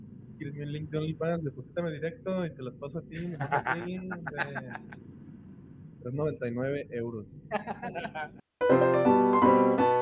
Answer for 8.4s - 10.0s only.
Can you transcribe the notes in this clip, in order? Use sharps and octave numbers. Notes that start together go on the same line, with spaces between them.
B4
C3 F3 C4 C5
C5
D5
B2 G3 B3 A5
C6
B2 G3 C4 B5
B2 B3 A5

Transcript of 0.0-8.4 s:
¿Quieres mi link de OnlyFans? Deposítame directo y te las paso a ti. me paso a ti, hombre. Es 99 euros.